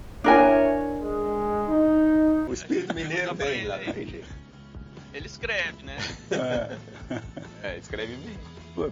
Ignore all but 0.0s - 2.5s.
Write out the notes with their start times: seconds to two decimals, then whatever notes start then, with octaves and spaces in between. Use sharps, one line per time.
0.24 D4 E4 A#4 C#5 G#5
0.99 G#3
1.67 D#4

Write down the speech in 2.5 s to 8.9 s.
o espírito mineiro vem lá. Ele escreve, né? É. É, escreve bem. Eu